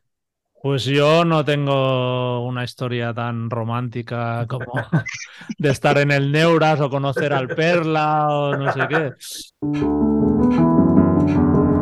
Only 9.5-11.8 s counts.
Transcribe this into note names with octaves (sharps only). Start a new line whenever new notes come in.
D3
D2
A3
E1
B3
E3
F#2
F#2
D3
E2
F#1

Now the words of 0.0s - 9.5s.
Pues yo no tengo una historia tan romántica como de estar en el Neuras o conocer al Perla o no sé qué.